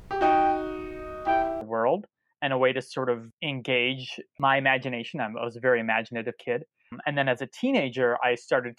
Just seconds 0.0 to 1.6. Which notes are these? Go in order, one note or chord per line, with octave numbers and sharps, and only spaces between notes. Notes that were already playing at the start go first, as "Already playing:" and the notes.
G4
D#4 F#4 G5
E4 G4 G5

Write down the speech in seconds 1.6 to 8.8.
world and a way to sort of engage my imagination. I was a very imaginative kid. And then as a teenager, I started